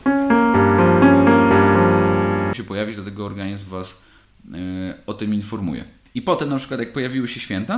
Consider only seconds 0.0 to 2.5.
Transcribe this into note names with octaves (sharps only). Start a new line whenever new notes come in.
C#4
A#3
G2
F3
C#4
A#3
G2
F3